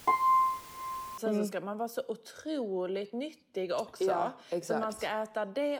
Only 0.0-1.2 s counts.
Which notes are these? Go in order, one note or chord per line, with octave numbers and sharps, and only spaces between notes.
C6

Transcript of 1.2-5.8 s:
sen så ska man vara så otroligt nyttig också. Ja, så exakt. man ska äta det